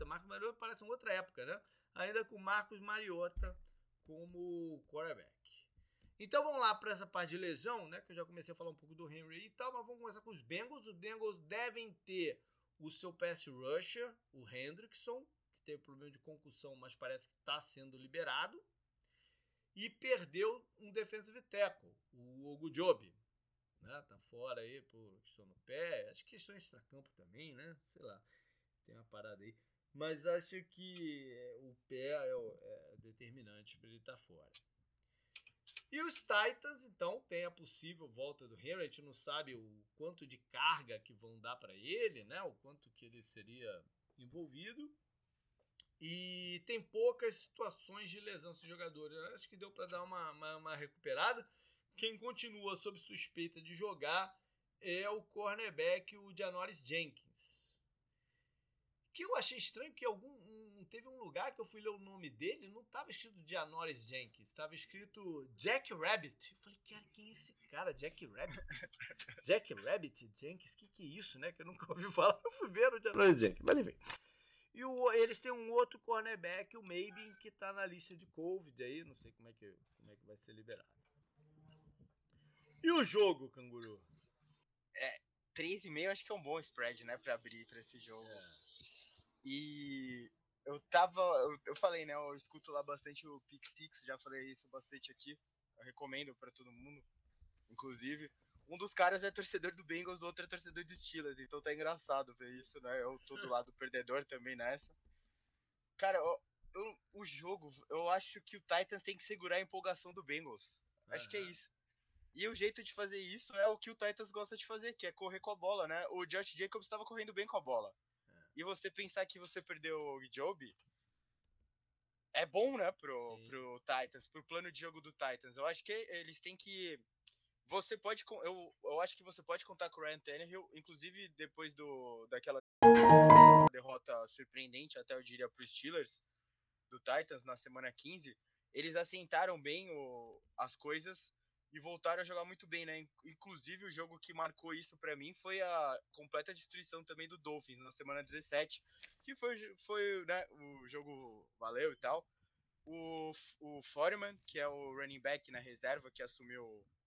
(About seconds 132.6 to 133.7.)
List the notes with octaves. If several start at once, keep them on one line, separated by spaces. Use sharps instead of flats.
A#3 G#5
A#5
D#3 G#5
B5
A#3 A#5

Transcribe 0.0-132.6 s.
Marcos Mariota parece uma outra época, né? Ainda com Marcos Mariota como quarterback. Então vamos lá para essa parte de lesão, né? Que eu já comecei a falar um pouco do Henry e tal, mas vamos começar com os Bengals. Os Bengals devem ter o seu pass rusher, o Hendrickson, que teve problema de concussão, mas parece que está sendo liberado. E perdeu um defensive tackle, o Ogujobi. Né? Tá fora aí por questão no pé. Acho que questão extra-campo também, né? Sei lá. Tem uma parada aí. Mas acho que é, o pé é, é determinante para ele estar tá fora. E os Titans, então, tem a possível volta do Henry. A gente não sabe o quanto de carga que vão dar para ele, né? O quanto que ele seria envolvido. E tem poucas situações de lesão dos jogadores. Acho que deu para dar uma, uma, uma recuperada. Quem continua sob suspeita de jogar é o cornerback, o Janoris Jenkins que eu achei estranho que algum um, teve um lugar que eu fui ler o nome dele, não estava escrito Janoris Jenkins, estava escrito Jack Rabbit. Eu falei, cara, quem é esse cara? Jack Rabbit? Jack Rabbit Jenkins? Que que é isso, né? Que eu nunca ouvi falar. Eu fui ver o Janoris Jenkins, mas enfim. E o, eles têm um outro cornerback, o Maybe, que está na lista de Covid aí, não sei como é que, como é que vai ser liberado. E o jogo, canguru? É, 3,5 acho que é um bom spread, né, para abrir para esse jogo. É. E eu tava. Eu, eu, falei, né? Eu escuto lá bastante o Pick Six, já falei isso bastante aqui. Eu recomendo para todo mundo, inclusive. Um dos caras é torcedor do Bengals, o outro é torcedor de Steelers, então tá engraçado ver isso, né? Eu tô do lado perdedor também nessa. Cara, eu, eu, o jogo, eu acho que o Titans tem que segurar a empolgação do Bengals. Acho uhum. que é isso. E o jeito de fazer isso é o que o Titans gosta de fazer, que é correr com a bola, né? O Josh Jacobs estava correndo bem com a bola e você pensar que você perdeu o Job, é bom, né, pro, pro Titans, pro plano de jogo do Titans. Eu acho que eles têm que. Você pode. Eu, eu acho que você pode contar com o Ryan Tannehill, inclusive depois do, daquela